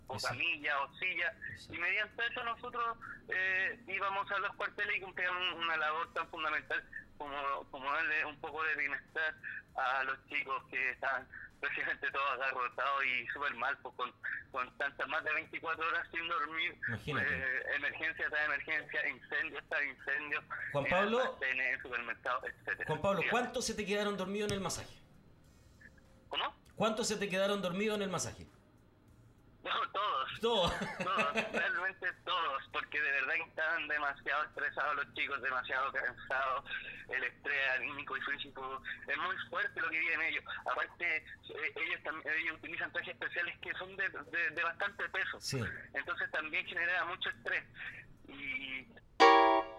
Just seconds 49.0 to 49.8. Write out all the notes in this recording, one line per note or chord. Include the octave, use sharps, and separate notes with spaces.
E4 G4 A#4 C#5